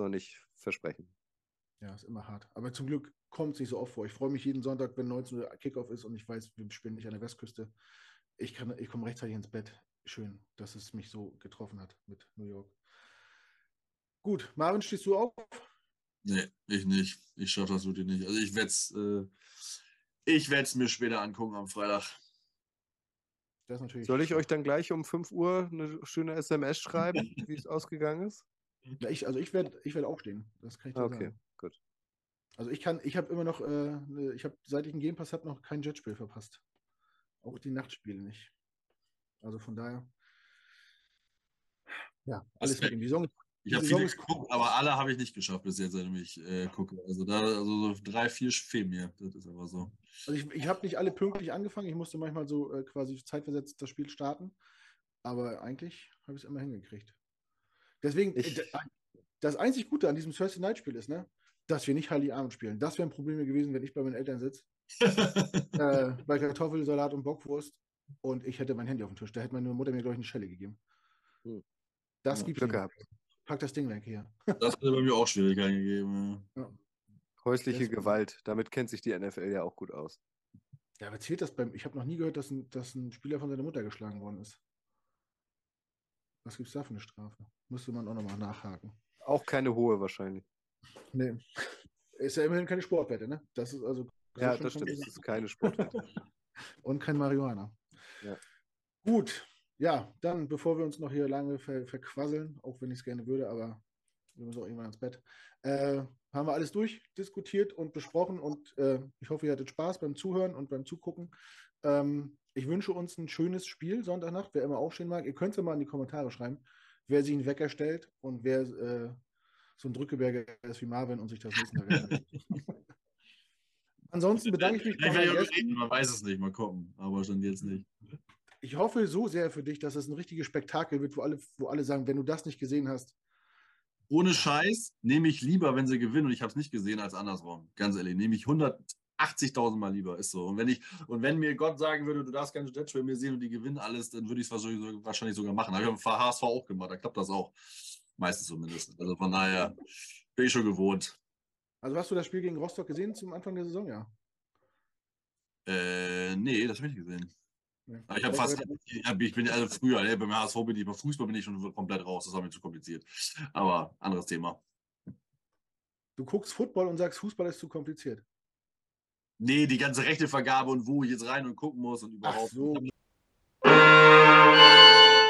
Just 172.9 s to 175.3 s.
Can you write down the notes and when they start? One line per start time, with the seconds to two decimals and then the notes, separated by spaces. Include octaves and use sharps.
173.65 D#3 A#4 C5
174.56 A4 F#6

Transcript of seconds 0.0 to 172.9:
noch nicht versprechen. Ja, ist immer hart. Aber zum Glück kommt es nicht so oft vor. Ich freue mich jeden Sonntag, wenn 19 Uhr Kickoff ist und ich weiß, wir spielen nicht an der Westküste. Ich, kann, ich komme rechtzeitig ins Bett. Schön, dass es mich so getroffen hat mit New York. Gut, Marvin, stehst du auf? Nee, ich nicht. Ich schaffe das wirklich nicht. Also ich werde es äh, ich werd's mir später angucken am Freitag. Das ist natürlich. Soll ich euch dann gleich um 5 Uhr eine schöne SMS schreiben, wie es ausgegangen ist? Ja, ich, also ich werde ich werd aufstehen. Das kann ich dir Okay, sagen. gut. Also ich kann, ich habe immer noch, äh, ne, ich habe, seit ich einen Game Pass habe, noch kein Jetspiel verpasst. Auch die Nachtspiele nicht. Also von daher. Ja, alles Respekt. mit dem. Die Saison, Ich habe Die viele geguckt, aber alle habe ich nicht geschafft bis jetzt, seitdem ich äh, gucke. Also da, also so drei, vier fehlen mir. Das ist aber so. Also ich, ich habe nicht alle pünktlich angefangen. Ich musste manchmal so äh, quasi zeitversetzt das Spiel starten. Aber eigentlich habe ich es immer hingekriegt. Deswegen, Ich- äh, das einzig Gute an diesem Thursday Night Spiel ist, ne, dass wir nicht Heiligabend spielen. Das wären Probleme gewesen, wenn ich bei meinen Eltern sitze. äh, bei Kartoffelsalat und Bockwurst. Und ich hätte mein Handy auf dem Tisch. Da hätte meine Mutter mir, glaube ich, eine Schelle gegeben. Hm. Das Ja, nicht. gehabt. Pack das Ding weg hier. Das hätte bei mir auch Schwierigkeiten gegeben. Häusliche Das- Gewalt, damit kennt sich die NFL ja auch gut aus. Ja, aber zählt das beim. Ich habe noch nie gehört, dass ein, dass ein Spieler von seiner Mutter geschlagen worden ist. Was gibt es da für eine Strafe? Müsste man auch nochmal nachhaken. Auch keine hohe wahrscheinlich. Nee. Ist ja immerhin keine Sportwette, ne? Das ist also. so Ja, das stimmt. Das ist keine Sportwette. Und kein Marihuana. Ja. Gut. Ja, dann, bevor wir uns noch hier lange ver verquasseln, auch wenn ich es gerne würde, aber wir müssen auch irgendwann ins Bett, äh, haben wir alles durchdiskutiert und besprochen und äh, ich hoffe, ihr hattet Spaß beim Zuhören und beim Zugucken. Ähm, ich wünsche uns ein schönes Spiel Sonntagnacht, wer immer aufstehen mag. Ihr könnt es ja mal in die Kommentare schreiben, wer sich einen Wecker stellt und wer äh, so ein Drückeberger ist wie Marvin und sich das erinnert. Ansonsten bedanke ich mich Vielleicht werde ich auch reden, man weiß es nicht, mal gucken. Aber schon jetzt nicht. Ich hoffe so sehr für dich, dass es ein richtiges Spektakel wird, wo alle, wo alle sagen, wenn du das nicht gesehen hast, Ohne Scheiß nehme ich lieber, wenn sie gewinnen und ich habe es nicht gesehen, als andersrum. Ganz ehrlich, nehme ich 180.000 Mal lieber. Ist so. Und wenn ich, und wenn mir Gott sagen würde, du darfst keine Jetspiel mehr sehen und die gewinnen alles, dann würde ich es wahrscheinlich, wahrscheinlich sogar machen. Habe ich beim HSV auch gemacht, da klappt das auch. Meistens zumindest. Also von daher bin ich schon gewohnt. also hast du das Spiel gegen Rostock gesehen zum Anfang der Saison, ja? Äh, nee, das habe ich nicht gesehen. Aber Ich habe fast, ich, hab, ich bin also früher, ne, beim HSV bin ich, beim Fußball bin ich schon komplett raus. Das war mir zu kompliziert. Aber anderes Thema. Du guckst Football und sagst, Fußball ist zu kompliziert. Nee, die ganze Rechtevergabe und wo ich jetzt rein und gucken muss und überhaupt. so, ich